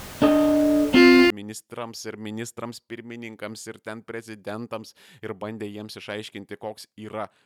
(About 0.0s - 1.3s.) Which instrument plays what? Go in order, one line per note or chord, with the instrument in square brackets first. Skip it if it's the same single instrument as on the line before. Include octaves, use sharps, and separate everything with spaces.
[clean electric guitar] D4 A4 D#5
[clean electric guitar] C4 [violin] F4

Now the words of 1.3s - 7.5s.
ministrams ir ministrams pirmininkams ir ten prezidentams ir bandė jiems išaiškinti, koks yra